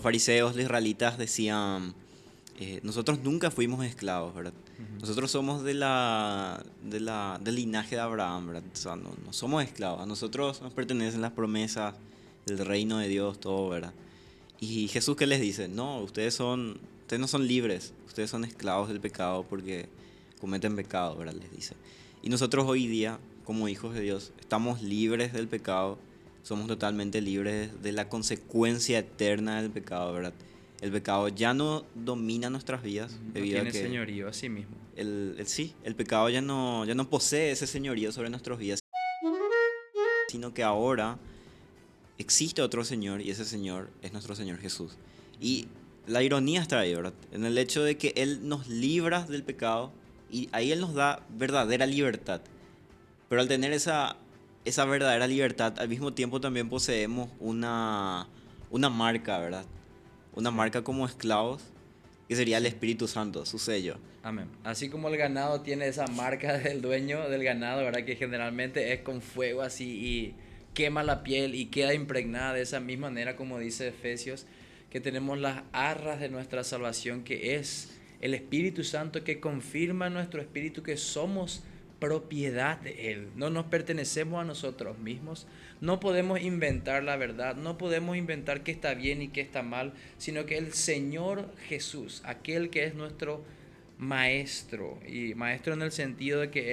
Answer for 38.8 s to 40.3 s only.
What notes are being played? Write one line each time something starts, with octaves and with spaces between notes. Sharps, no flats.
F#5
E4
F#4
G#4
A#4
G#4
A#4